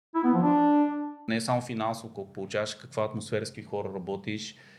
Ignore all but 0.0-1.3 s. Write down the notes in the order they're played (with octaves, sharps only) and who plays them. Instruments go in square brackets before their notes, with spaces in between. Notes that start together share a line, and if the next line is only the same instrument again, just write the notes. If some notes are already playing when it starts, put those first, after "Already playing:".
[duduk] E4
B3
F3
D4